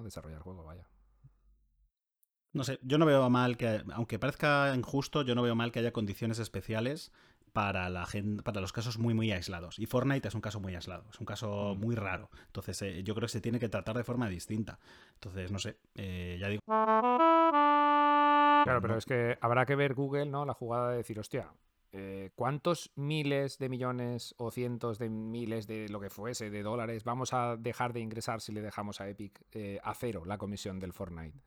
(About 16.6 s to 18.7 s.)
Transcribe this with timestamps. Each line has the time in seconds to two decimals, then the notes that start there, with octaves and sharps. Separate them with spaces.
16.70 A3
16.86 A3
17.02 B3
17.19 E4
17.52 D4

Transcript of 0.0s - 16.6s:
Desarrollar juego, vaya. No sé, yo no veo mal que, aunque parezca injusto, yo no veo mal que haya condiciones especiales para la gente, para los casos muy muy aislados. Y Fortnite es un caso muy aislado, es un caso muy raro. Entonces, eh, yo creo que se tiene que tratar de forma distinta. Entonces, no sé, eh, ya digo.